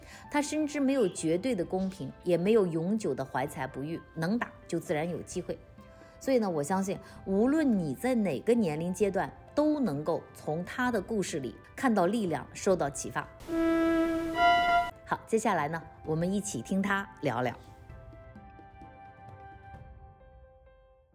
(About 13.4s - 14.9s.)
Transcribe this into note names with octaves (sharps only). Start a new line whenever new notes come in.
E4
F5 B5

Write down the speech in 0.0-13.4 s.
她深知没有绝对的公平，也没有永久的怀才不遇。能打就自然有机会。所以呢，我相信，无论你在哪个年龄阶段，都能够从她的故事里看到力量，受到启发。